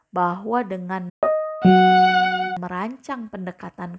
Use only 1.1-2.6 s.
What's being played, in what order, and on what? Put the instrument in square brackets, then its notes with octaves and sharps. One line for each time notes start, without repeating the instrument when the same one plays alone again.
[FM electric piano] D#5
[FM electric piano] F#3 [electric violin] F#5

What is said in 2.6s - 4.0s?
merancang pendekatan